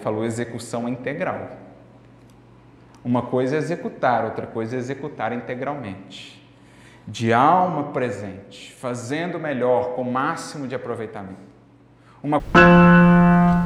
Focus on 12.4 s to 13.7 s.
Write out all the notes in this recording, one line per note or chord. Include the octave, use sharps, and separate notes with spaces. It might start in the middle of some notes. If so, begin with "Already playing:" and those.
F3 E6 F#6 G#6 E7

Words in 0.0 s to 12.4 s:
falou execução integral. Uma coisa é executar, outra coisa é executar integralmente. De alma presente, fazendo melhor, com o máximo de aproveitamento. Uma